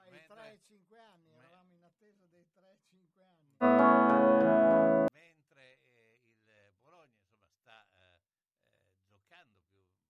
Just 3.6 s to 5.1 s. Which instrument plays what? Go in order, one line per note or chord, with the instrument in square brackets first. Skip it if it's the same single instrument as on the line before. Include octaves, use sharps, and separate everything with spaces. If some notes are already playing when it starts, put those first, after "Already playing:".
Already playing: [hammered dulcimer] A2 [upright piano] B3
[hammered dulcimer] C#4
C#3
E3
C#3